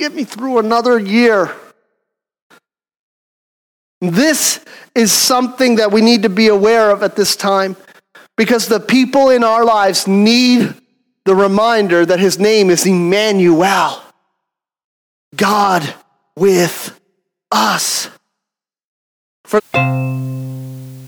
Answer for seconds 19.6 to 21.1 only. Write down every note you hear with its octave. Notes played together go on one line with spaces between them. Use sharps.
C3 C5 F5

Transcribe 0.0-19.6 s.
get me through another year. This is something that we need to be aware of at this time because the people in our lives need the reminder that his name is Emmanuel, God with us. For